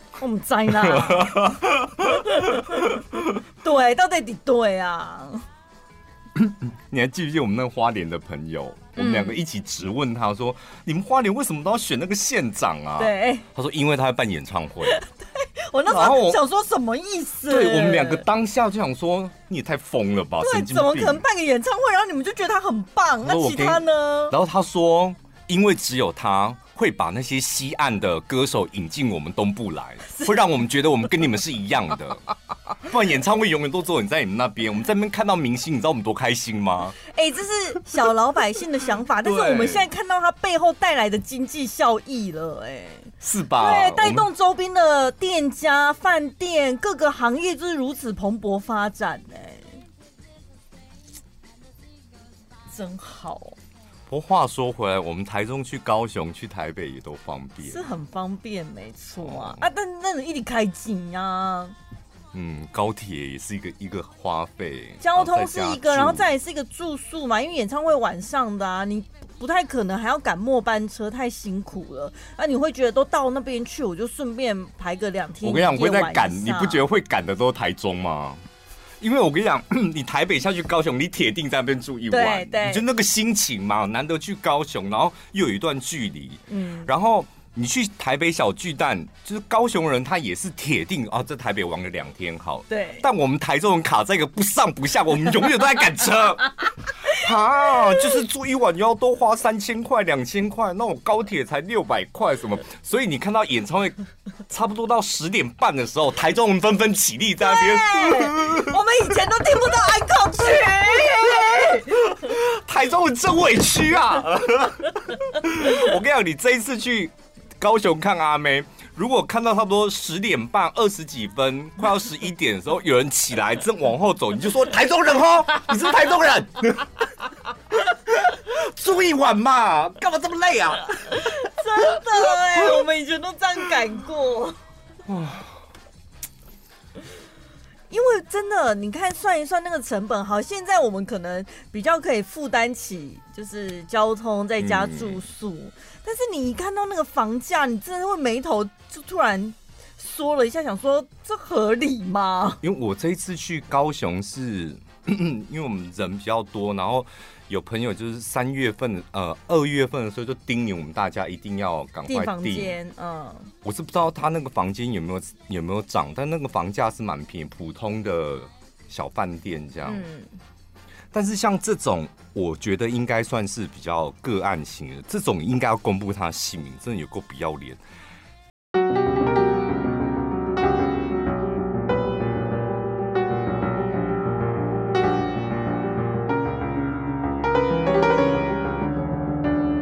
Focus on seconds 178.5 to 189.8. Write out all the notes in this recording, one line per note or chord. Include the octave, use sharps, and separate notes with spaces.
F#3 F#4
B2
G4
C#2
G4
B2
A#4
F#3 G4
F#3
C#2
B2
C#2
C#2
F#3
F#3
F#4
C#2 G4
C#2
C#2
F#3
B1
G3
B1
A#2
B1 B4
G3
A#2
B1
A#2
G3
G3
G3
G3 F#4
A#2
B1
B1
G3
A#1
G3
A#2
A#2
A#1
G3
G3
F#4
A#1 G4
A#1
A#2
A#2
A#1
G3
A#2
A#2
C#3 A#4
C#2
C#2
C#3
C#3
C#3
C#2
C#3 A#4
C#3 B4
E3
G3 C#5
G4
G3 A#4
B4
C#3 C#5
C#2
G3
C#2
D3
E1
D3
D3
D2 D4